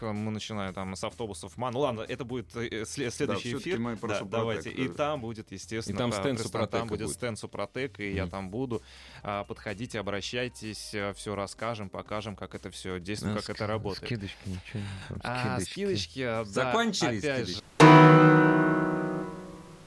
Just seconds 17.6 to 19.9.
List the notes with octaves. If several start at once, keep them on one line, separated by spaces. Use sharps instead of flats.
D#3 E3 F#3 B3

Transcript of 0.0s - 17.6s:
Мы начинаем там с автобусов МАН. Ну ладно, это будет э, сле- следующий всё-таки эфир. мы Да, Супротек, давайте. И да. там будет, естественно, И там да, стенд Супротека Там будет будет. стенд Супротек, и я там буду. А, Подходите, обращайтесь, все расскажем, покажем, как это все действует, как это работает. Скидочки, ничего не А, скидочки, да, Закончились опять скидочки?